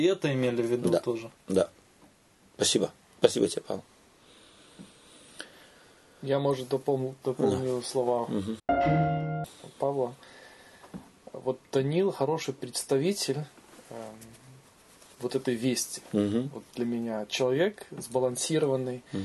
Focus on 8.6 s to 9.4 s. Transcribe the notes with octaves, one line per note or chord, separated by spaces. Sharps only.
C#4 F5
D#3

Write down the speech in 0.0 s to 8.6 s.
это имели в виду Да. тоже. Да. Спасибо. Спасибо тебе, Павел. Я, может, дополню, дополню слова